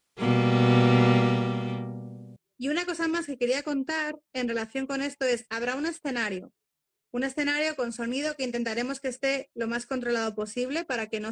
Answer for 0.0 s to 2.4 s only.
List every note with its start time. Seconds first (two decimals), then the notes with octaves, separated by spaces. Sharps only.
0.19 B2 G3 A#3